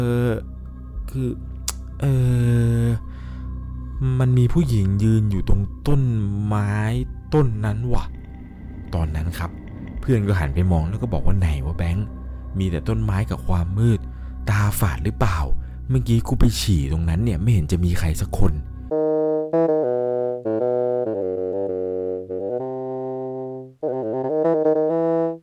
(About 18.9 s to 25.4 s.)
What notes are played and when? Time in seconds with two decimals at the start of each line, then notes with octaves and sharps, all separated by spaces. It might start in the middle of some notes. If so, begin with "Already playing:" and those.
18.91 D#3
19.53 E3
19.68 D#3
19.84 B2
20.45 A2
20.60 B2
21.06 A2
21.14 G2
21.21 F#2
21.37 F#2
21.53 G2
21.68 F#2
22.30 F#2
22.40 G2
22.50 B2
22.60 C3
23.83 D#3
23.88 B2
23.93 C3
24.03 A2
24.13 C3
24.24 C3
24.29 D#3
24.44 E3
24.54 D#3
24.65 D#3
24.75 D#3
24.90 E3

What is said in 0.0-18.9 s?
อคือเออมันมีผู้หญิงยืนอยู่ตรงต้นไม้ต้นนั้นว่ะตอนนั้นครับเพื่อนก็หันไปมองแล้วก็บอกว่าไหนวะแบงค์มีแต่ต้นไม้กับความมืดตาฝาดหรือเปล่าเมื่อกี้กูไปฉี่ตรงนั้นเนี่ยไม่เห็นจะมีใครสักคน